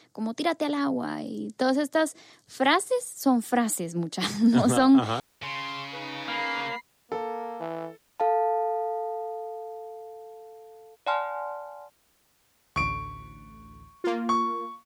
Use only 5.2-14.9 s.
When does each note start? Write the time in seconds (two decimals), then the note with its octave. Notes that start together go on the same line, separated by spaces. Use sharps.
5.43 C#3 C6
5.91 D#4 B4
6.28 A#3 B5 C7
7.12 A#3 A4
7.60 E3
8.20 A4 F5 A5
11.07 D5 F#5 G#5 A5 C6 F6
12.76 A1 D2 C#6 D7
14.04 A#3 F4
14.29 C#6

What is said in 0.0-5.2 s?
Como tírate al agua y todas estas frases son frases muchas, no son,